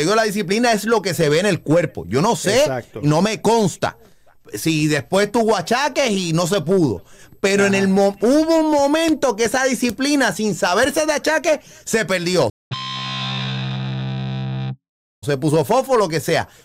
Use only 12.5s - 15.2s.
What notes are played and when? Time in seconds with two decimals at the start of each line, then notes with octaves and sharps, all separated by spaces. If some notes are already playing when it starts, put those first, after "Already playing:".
12.72 C2 C6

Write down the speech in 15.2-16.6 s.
se puso fofo, lo que sea.